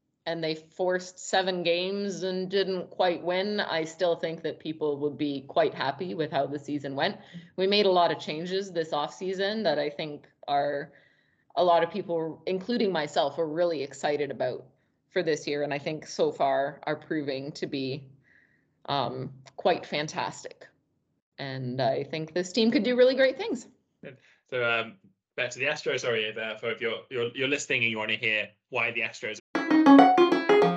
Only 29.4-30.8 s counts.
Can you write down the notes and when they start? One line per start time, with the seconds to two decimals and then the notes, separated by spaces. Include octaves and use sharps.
29.55 E4
29.70 D#4
29.86 C#4
29.98 F#5
30.18 F4
30.32 E4
30.49 G#4
30.62 F3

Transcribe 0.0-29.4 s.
and they forced seven games and didn't quite win, I still think that people would be quite happy with how the season went. We made a lot of changes this offseason that I think are a lot of people, including myself, are really excited about for this year. And I think so far are proving to be um, quite fantastic. And I think this team could do really great things. So um, back to the Astros. Sorry, for if you're, you're you're listening and you want to hear why the Astros